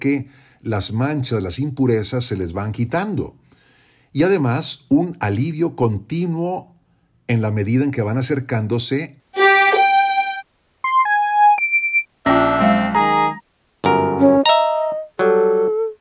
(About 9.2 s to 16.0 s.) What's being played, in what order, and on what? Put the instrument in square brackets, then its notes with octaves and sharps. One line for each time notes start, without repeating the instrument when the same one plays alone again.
[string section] G4
G5
[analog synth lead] C6
G#5
D7
[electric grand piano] A#1 G5 [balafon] C#4 F4 [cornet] D4 [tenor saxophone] E5
[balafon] F#3 G#3 F5 [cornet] C4
[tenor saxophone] D#3 [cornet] G#4 [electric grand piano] A#5
[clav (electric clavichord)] G1 F#2 A#4
[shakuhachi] C#4
[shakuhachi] D#5 [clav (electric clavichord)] E5 A#5
[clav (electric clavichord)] F#3 G3 [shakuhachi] A4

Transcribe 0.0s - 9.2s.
que las manchas, las impurezas se les van quitando. Y además, un alivio continuo en la medida en que van acercándose